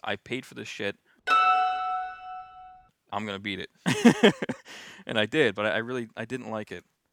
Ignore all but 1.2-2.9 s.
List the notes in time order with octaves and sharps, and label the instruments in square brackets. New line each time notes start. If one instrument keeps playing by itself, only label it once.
[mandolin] F#5 E6